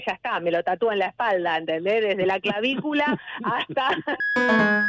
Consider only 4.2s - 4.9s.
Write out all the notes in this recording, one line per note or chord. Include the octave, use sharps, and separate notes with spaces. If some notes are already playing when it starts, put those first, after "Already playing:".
Already playing: G#6
B3
A3
G#3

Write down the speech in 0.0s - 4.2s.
y ya está, me lo tatúa en la espalda, ¿entendés? Desde la clavícula hasta